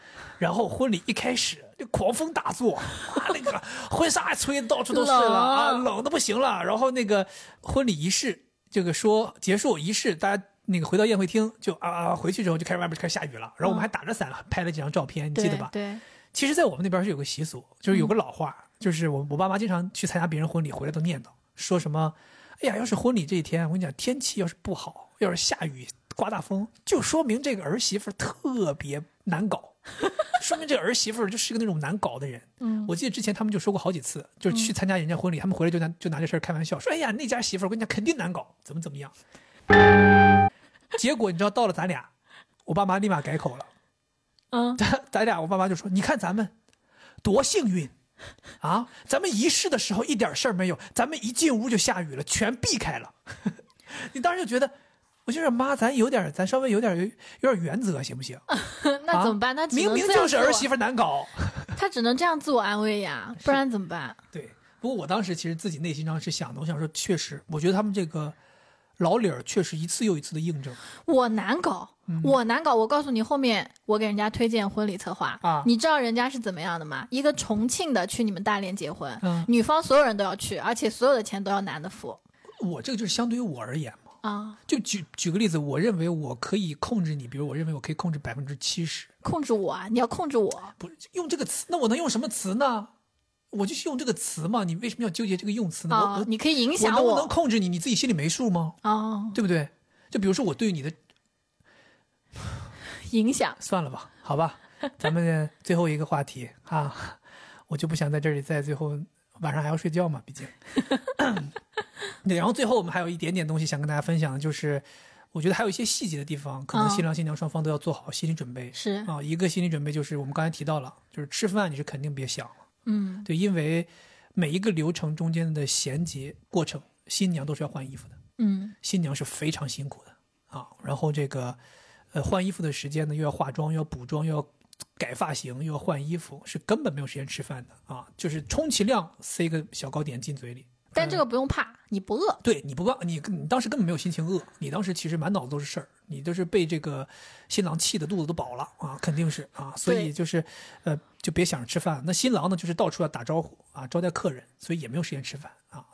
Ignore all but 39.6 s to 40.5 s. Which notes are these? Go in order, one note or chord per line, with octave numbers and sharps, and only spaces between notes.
G2 G#4 G5 A6